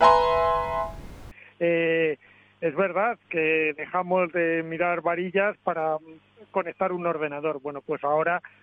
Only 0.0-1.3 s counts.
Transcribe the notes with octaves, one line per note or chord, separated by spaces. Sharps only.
B4 E5 G#5 A#5 C6